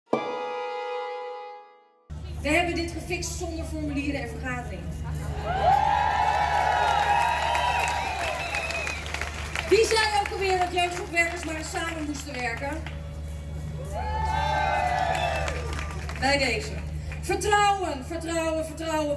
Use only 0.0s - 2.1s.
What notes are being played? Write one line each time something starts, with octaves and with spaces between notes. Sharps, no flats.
G#4 A#4 B4 D6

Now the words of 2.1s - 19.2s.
We hebben dit gefixt zonder formulieren en vergaderingen. Wie zei ook alweer dat jeugdzorgwerkers maar samen moesten werken? Bij deze. Vertrouwen, vertrouwen, vertrouwen.